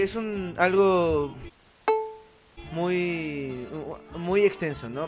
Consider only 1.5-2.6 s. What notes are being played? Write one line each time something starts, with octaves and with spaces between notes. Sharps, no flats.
A4